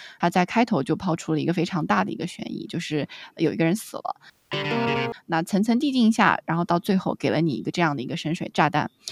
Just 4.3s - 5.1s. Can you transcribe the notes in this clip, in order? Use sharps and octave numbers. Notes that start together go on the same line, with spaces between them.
D3 G3
D3
A#3
C3
C#3 G#4
C3